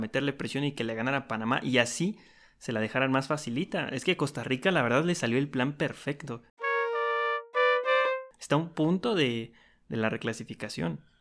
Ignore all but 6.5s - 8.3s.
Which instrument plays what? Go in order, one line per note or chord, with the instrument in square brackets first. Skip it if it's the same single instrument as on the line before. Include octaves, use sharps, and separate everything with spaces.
[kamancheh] A#4 [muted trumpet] C#5
[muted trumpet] D5
[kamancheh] B4 [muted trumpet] D5
[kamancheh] C5 [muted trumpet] D5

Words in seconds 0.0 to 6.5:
meterle presión y que le ganara Panamá y así se la dejaran más facilita. Es que Costa Rica la verdad le salió el plan perfecto.